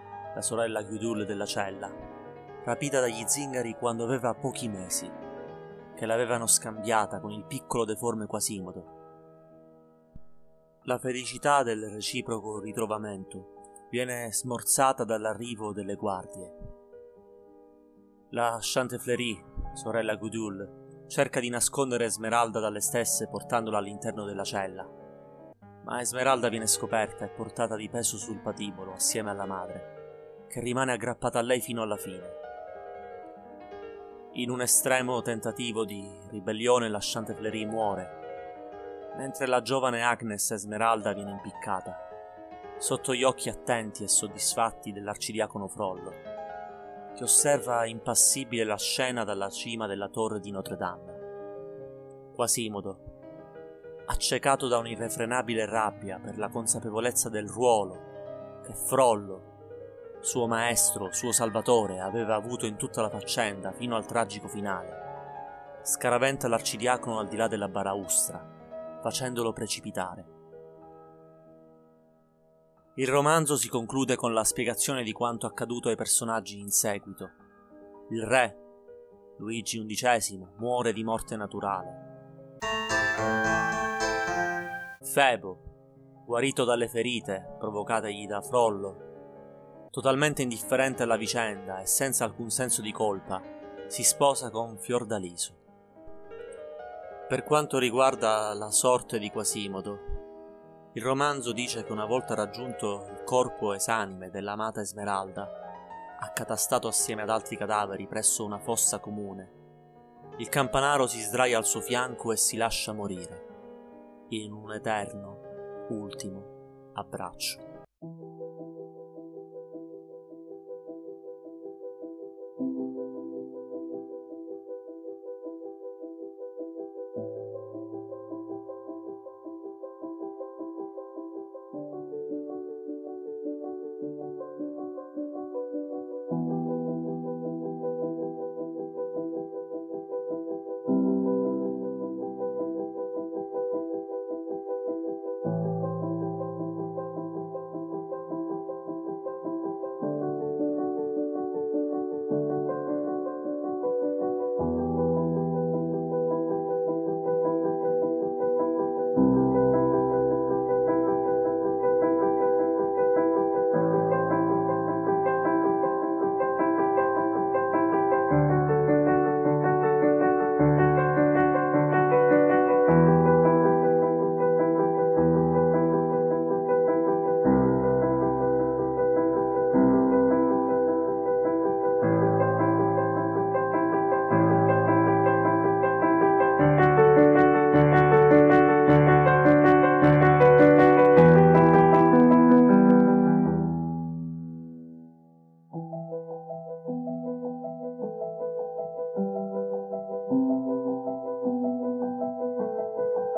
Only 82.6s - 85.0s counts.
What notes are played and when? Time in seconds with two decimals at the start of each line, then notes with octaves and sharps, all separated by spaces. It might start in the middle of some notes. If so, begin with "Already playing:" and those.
82.62 A3 A#5
82.90 E4 G4 C5 A5
83.14 F5
83.17 A2 G5
83.44 E3 A3
83.72 A3
84.00 E4 A4 C5
84.27 F3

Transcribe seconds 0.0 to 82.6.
la sorella Gudul della cella, rapita dagli zingari quando aveva pochi mesi, che l'avevano scambiata con il piccolo deforme Quasimodo. La felicità del reciproco ritrovamento viene smorzata dall'arrivo delle guardie. La Chantefleury, sorella Gudul, cerca di nascondere Esmeralda dalle stesse portandola all'interno della cella. Ma Esmeralda viene scoperta e portata di peso sul patibolo assieme alla madre, che rimane aggrappata a lei fino alla fine. In un estremo tentativo di ribellione la Chantefleury muore, mentre la giovane Agnes Esmeralda viene impiccata, sotto gli occhi attenti e soddisfatti dell'arcidiacono Frollo che osserva impassibile la scena dalla cima della torre di Notre Dame. Quasimodo, accecato da un'irrefrenabile rabbia per la consapevolezza del ruolo che Frollo, suo maestro, suo salvatore, aveva avuto in tutta la faccenda fino al tragico finale, scaraventa l'arcidiacono al di là della baraustra, facendolo precipitare. Il romanzo si conclude con la spiegazione di quanto accaduto ai personaggi in seguito. Il re, Luigi XI, muore di morte naturale.